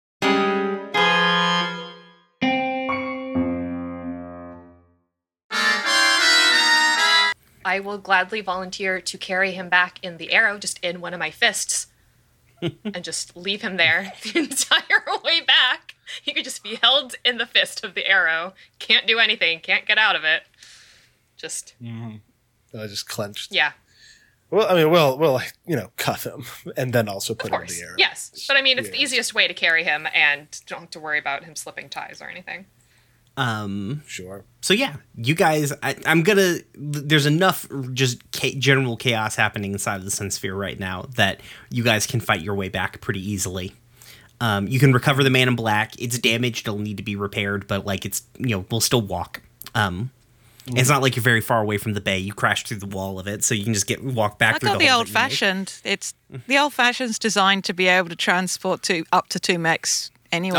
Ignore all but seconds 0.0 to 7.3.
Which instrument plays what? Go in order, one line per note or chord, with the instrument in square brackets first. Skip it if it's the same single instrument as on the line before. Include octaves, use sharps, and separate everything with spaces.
[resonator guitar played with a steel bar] G3 G#3 C#4
[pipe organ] F3 C6 G#6 [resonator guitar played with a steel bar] G#4 B4
[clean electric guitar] C4 [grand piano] G5
[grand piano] C#6 C#7
F2
[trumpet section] G3 G#3 A#3 F4 A4 D5
D4 E4 C#5 F5 G5 C6
D4 D#4 F4 F#4 B4 E5
A#3 B3 D#4 A#5
G#3 G#4 E5 F5 G#5 B5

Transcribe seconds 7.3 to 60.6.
I will gladly volunteer to carry him back in the arrow, just in one of my fists, and just leave him there the entire way back. He could just be held in the fist of the arrow. Can't do anything. Can't get out of it. Just I just clenched. yeah, Well, I mean, we'll we'll you know cuff him and then also put him in the air. Yes, but I mean, it's the easiest way to carry him, and don't have to worry about him slipping ties or anything. Um. Sure. So yeah, you guys, I, I'm gonna. There's enough just general chaos happening inside of the Sun Sphere right now that you guys can fight your way back pretty easily. Um, you can recover the Man in Black. It's damaged; it'll need to be repaired, but like it's you know we'll still walk. Um, it's not like you're very far away from the bay. You crash through the wall of it, so you can just get walk back I through got the, the old that you made. fashioned. It's the old fashioned's designed to be able to transport to up to two mechs anyway.